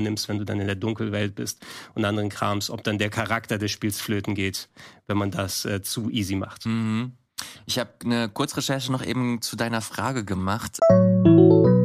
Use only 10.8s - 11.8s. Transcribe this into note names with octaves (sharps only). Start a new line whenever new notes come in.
E5
A2 F#3 C#5
A2 E3 E4
F#4
A4
B2 F#3 B4